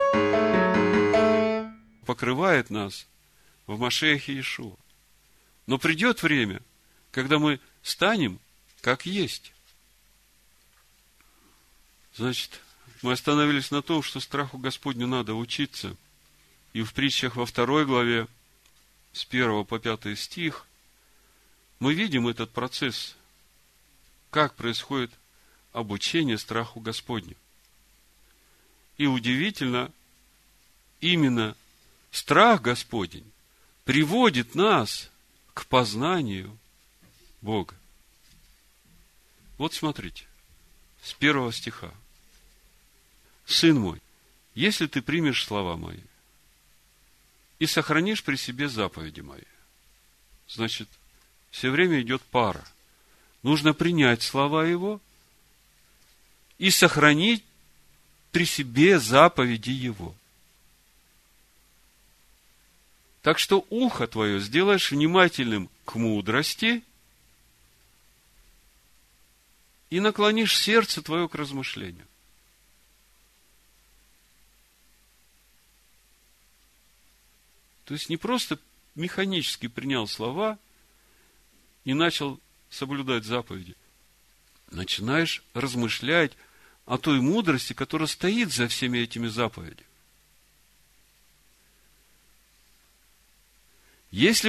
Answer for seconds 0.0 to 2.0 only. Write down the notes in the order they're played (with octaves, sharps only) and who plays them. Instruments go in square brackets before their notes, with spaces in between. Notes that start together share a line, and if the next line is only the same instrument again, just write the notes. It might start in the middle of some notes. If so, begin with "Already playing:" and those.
Already playing: [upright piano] C#5
G#2
A3
F#3
G#2
G#2
A3